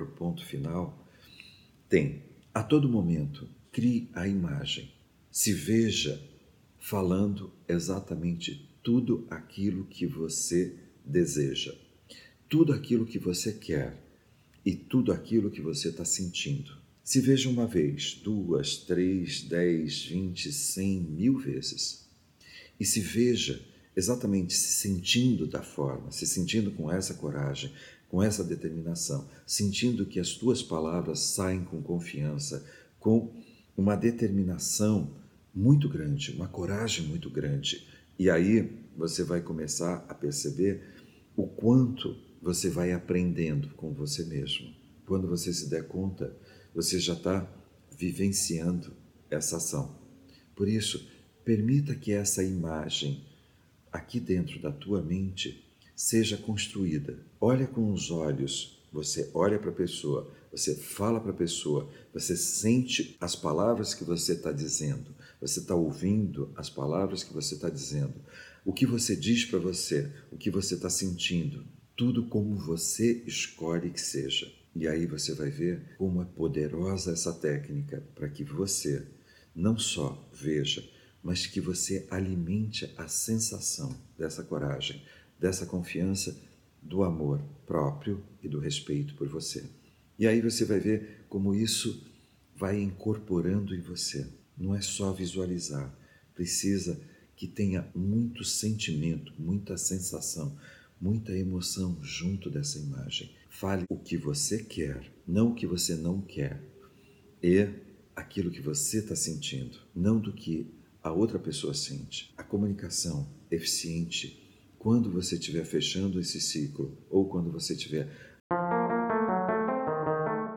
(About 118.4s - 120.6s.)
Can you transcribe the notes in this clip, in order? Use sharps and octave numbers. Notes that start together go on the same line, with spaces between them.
F3
A#3
A#3
A3
F#3
A3
C4
D#3
D#3
A3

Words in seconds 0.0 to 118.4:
o ponto final? Tem. A todo momento, crie a imagem. Se veja falando exatamente tudo aquilo que você deseja, tudo aquilo que você quer e tudo aquilo que você está sentindo. Se veja uma vez, duas, três, dez, vinte, cem, mil vezes. E se veja exatamente se sentindo da forma, se sentindo com essa coragem, com essa determinação, sentindo que as tuas palavras saem com confiança, com uma determinação muito grande, uma coragem muito grande. E aí você vai começar a perceber o quanto você vai aprendendo com você mesmo. Quando você se der conta, você já está vivenciando essa ação. Por isso, permita que essa imagem aqui dentro da tua mente seja construída. Olha com os olhos, você olha para a pessoa, você fala para a pessoa, você sente as palavras que você está dizendo, você está ouvindo as palavras que você está dizendo, o que você diz para você, o que você está sentindo, tudo como você escolhe que seja. E aí você vai ver como é poderosa essa técnica para que você não só veja, mas que você alimente a sensação dessa coragem, dessa confiança, do amor próprio e do respeito por você. E aí você vai ver como isso vai incorporando em você. Não é só visualizar, precisa que tenha muito sentimento, muita sensação, muita emoção junto dessa imagem. Fale o que você quer, não o que você não quer. E aquilo que você está sentindo, não do que a outra pessoa sente. A comunicação eficiente, quando você estiver fechando esse ciclo ou quando você estiver